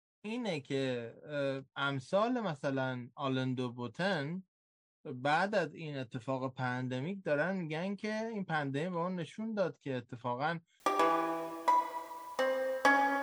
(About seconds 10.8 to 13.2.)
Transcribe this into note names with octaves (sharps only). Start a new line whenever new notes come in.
G4
E3
B5
C4
C#4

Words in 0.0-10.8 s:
اینه که امثال مثلا آلندو بوتن بعد از این اتفاق pandemic دارن میگن که این pandemic بهمون نشون داد که اتفاقا